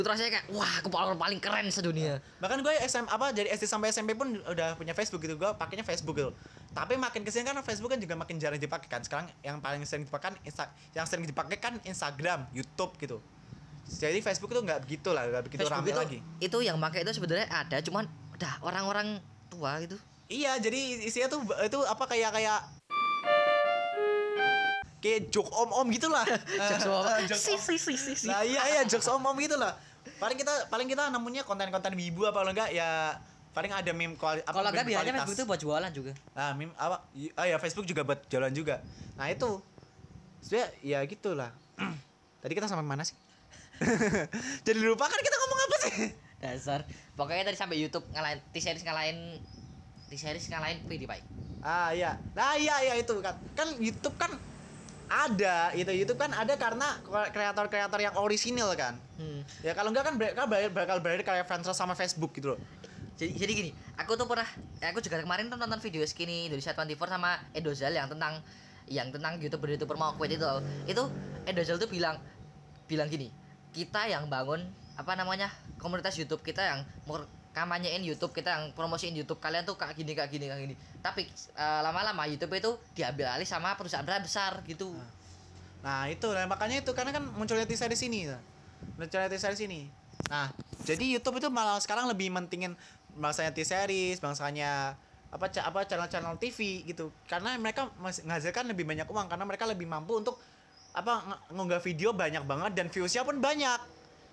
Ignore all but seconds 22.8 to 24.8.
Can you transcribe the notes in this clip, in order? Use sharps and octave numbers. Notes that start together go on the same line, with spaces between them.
D6
D5 F5
F5
G#4
G5